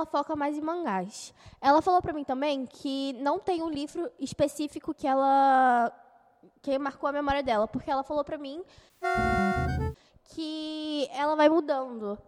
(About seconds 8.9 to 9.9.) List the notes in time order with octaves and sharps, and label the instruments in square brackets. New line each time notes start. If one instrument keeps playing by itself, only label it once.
[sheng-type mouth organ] F#4 F5
[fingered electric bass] D1 A#1 A3
G3
F1 D#2 C3
[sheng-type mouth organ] F#5 G6
A4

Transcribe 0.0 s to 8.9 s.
foca mais em mangás. Ela falou para mim também que não tem um livro específico que ela que marcou a memória dela, porque ela falou para mim